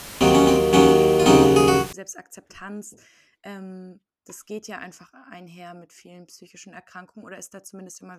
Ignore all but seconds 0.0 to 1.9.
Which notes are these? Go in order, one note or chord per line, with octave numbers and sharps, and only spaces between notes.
D#2 D#3 F#3 C4
C#4
C4
D#2 D#3 F#3 C#4
F4
D#2 C#3 F#3 C4 D#4
G#4
F#4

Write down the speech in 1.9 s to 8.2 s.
Selbstakzeptanz, ähm, das geht ja einfach einher mit vielen psychischen Erkrankungen oder ist da zumindest immer